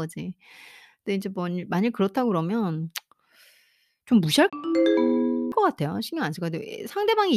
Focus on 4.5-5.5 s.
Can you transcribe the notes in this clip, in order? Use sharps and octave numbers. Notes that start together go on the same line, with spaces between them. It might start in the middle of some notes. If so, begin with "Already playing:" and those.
D4
E4
C5
G#4
B3